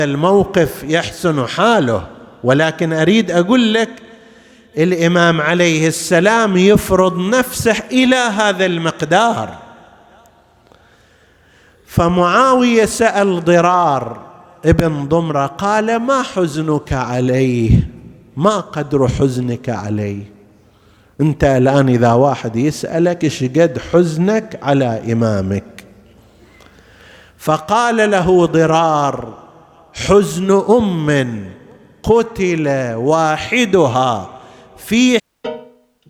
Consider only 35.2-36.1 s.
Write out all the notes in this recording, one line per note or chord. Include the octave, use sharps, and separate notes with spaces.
B3 A4 A#4 D#5 F#5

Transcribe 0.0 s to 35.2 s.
الموقف يحسن حاله ولكن أريد أقول لك الإمام عليه السلام يفرض نفسه إلى هذا المقدار. فمعاوية سأل ضرار ابن ضمرة قال ما حزنك عليه؟ ما قدر حزنك عليه؟ انت الآن إذا واحد يسألك إيش قد حزنك على إمامك. فقال له ضرار حزن أم قتل واحدها في